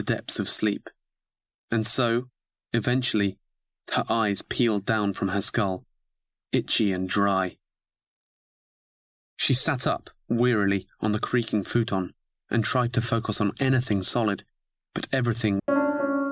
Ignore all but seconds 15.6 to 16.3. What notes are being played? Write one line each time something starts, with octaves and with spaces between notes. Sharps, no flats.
C#4
D4
C#4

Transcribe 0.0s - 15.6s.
depths of sleep. And so, eventually, her eyes peeled down from her skull, itchy and dry. She sat up wearily on the creaking futon and tried to focus on anything solid, but everything